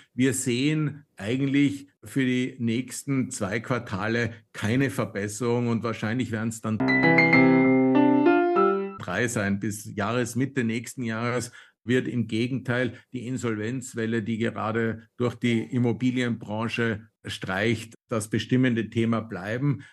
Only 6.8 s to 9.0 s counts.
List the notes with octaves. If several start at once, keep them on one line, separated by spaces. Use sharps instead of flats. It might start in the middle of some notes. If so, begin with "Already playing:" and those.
Already playing: C2
B6
E3 B6
C7
C3 C7
C3
D4
F4
G3 E6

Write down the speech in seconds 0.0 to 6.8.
Wir sehen eigentlich für die nächsten zwei Quartale keine Verbesserung und wahrscheinlich werden es dann